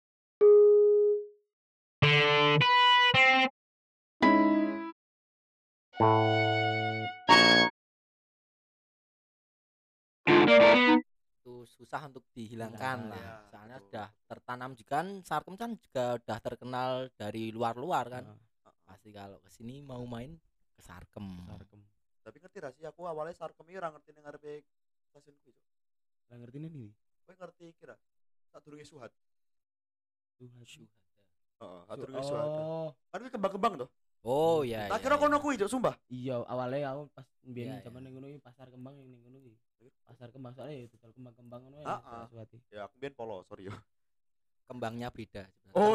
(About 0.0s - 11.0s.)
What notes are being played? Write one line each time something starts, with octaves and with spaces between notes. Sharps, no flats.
G#4
D3
B4
C4
G#3 C#4 D#4 E4 B5
A2 A3 F#5
A#1 D#4 F#4 A#5 C#6 G#6
G#2 D3 F4
A#3 D5
A2 A3 A#4
B3
D#4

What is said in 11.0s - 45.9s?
itu susah untuk dihilangkan Hilangkan, lah ya, soalnya betul. sudah tertanam juga kan Sarkem kan juga udah terkenal dari luar-luar kan pasti kalau ke sini mau main ke Sarkem Sarkem. Tapi ngerti ra sih aku awalnya Sarkem ora ngerti ning ngarepe stasiun. Lah ngerti ini Kowe ngerti kira? Sak durunge Suhat. Syuhada. Heeh, durunge Suhat. Oh, Kan kuwi kembang-kembang toh. oh ya Tak ya, kira ya. kono kuwi, Cuk, sumpah. iya awalnya aku pas Iya, biyen iya. zaman ning ngono pasar kembang ning ngono iki. Pasar kembang soalnya ya dodol kembang-kembang ngono ya. Heeh. Saraswati. Ya aku biyen polo, sorry yo. kembangnya beda. Oh,